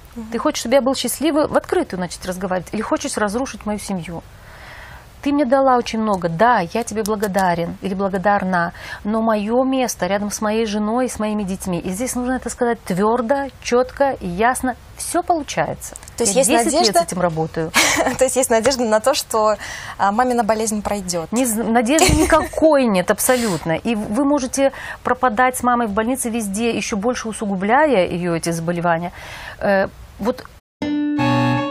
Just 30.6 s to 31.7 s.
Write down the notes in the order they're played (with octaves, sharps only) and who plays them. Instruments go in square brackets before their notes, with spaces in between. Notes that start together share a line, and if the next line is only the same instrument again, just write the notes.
[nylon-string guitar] D4
[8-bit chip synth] B2 B3 [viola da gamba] C#5 [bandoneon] G#5 A5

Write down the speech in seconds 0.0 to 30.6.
Ты хочешь, чтобы я был счастливый, в открытую начать разговаривать, или хочешь разрушить мою семью? Ты мне дала очень много, да, я тебе благодарен или благодарна, но мое место рядом с моей женой и с моими детьми. И здесь нужно это сказать твердо, четко и ясно. Все получается. То есть я есть 10 надежда... лет с этим работаю. То есть есть надежда на то, что а, мамина болезнь пройдет. Надежды никакой нет, абсолютно. И вы можете пропадать с мамой в больнице везде, еще больше усугубляя ее эти заболевания. Э, вот